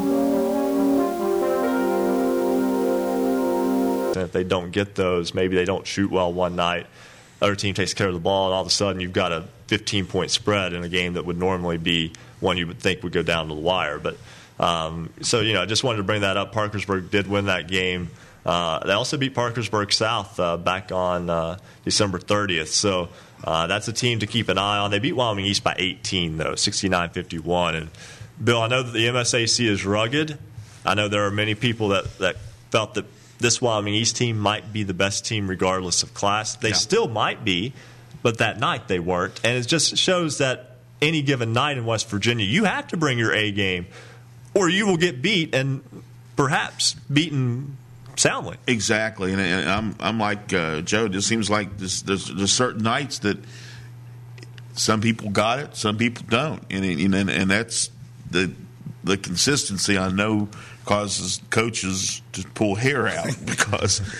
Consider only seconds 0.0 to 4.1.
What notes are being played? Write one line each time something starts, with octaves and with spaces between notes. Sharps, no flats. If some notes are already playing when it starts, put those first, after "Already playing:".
Already playing: G3 C#4
A#3
G3
C#4
G3
F4
G3
C4
A#4
F4
G3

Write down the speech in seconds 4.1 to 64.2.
And if they don't get those, maybe they don't shoot well one night. Other team takes care of the ball, and all of a sudden you've got a 15 point spread in a game that would normally be one you would think would go down to the wire. But um, so you know, I just wanted to bring that up. Parkersburg did win that game. Uh, they also beat Parkersburg South uh, back on uh, December 30th. So uh, that's a team to keep an eye on. They beat Wyoming East by 18, though, 69 51. And Bill, I know that the MSAC is rugged. I know there are many people that, that felt that this Wyoming East team might be the best team regardless of class. They yeah. still might be, but that night they weren't. And it just shows that any given night in West Virginia, you have to bring your A game or you will get beat and perhaps beaten soundly. Exactly, and, and I'm I'm like uh, Joe. It just seems like there's, there's, there's certain nights that some people got it, some people don't, and and and that's the the consistency. I know causes coaches to pull hair out because